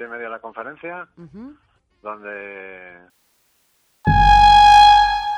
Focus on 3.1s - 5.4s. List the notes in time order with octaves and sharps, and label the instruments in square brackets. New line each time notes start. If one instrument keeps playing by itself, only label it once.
[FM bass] F#1 [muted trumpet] G#5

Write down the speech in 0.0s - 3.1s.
y media la conferencia, donde